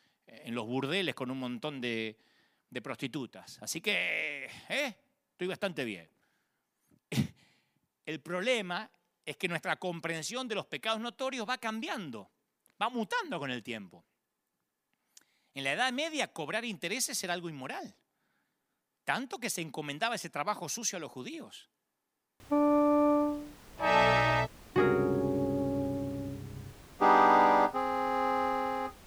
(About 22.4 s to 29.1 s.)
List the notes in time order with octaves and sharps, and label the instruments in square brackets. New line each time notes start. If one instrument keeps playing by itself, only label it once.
[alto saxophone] D4
[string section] B1 A4 E5 [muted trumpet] D#4 [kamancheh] D5 G#5
[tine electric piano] C#2 G2 C3 [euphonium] C#4 [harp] F#4 G#4 A#4
[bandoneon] G3 B3 D4 D#4 G4 G#4
C4 G#4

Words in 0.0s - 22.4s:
eh, en los burdeles con un montón de, prostitutas. Así que, eh, estoy bastante bien. El problema es que nuestra comprensión de los pecados notorios va cambiando, va mutando con el tiempo. En la Edad Media cobrar intereses era algo inmoral, tanto que se encomendaba ese trabajo sucio a los judíos.